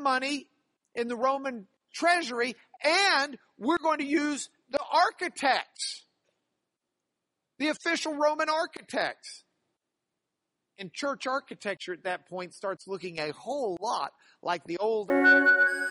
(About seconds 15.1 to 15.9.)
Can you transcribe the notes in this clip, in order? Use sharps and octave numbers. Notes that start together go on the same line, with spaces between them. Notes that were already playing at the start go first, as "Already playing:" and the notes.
Already playing: C#4 F#4 C#5
F#6
F#6
F#6
G#6